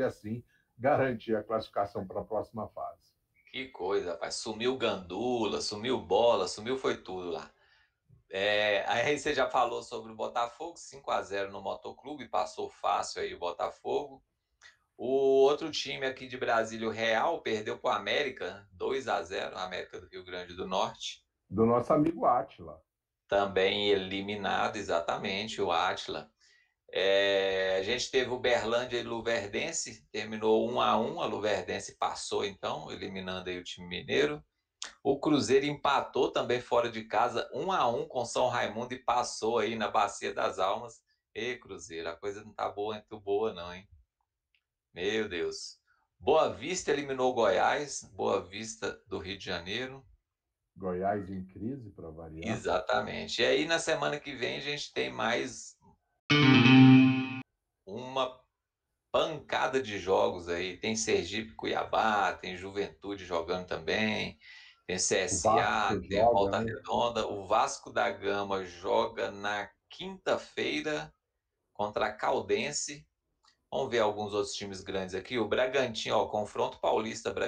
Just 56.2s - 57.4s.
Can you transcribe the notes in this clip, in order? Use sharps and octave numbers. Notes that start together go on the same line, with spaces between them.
D3
C3
A#2
C3